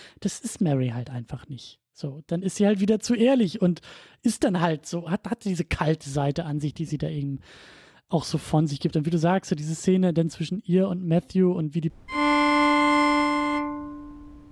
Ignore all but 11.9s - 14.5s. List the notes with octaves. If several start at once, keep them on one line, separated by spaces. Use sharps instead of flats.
D4 C6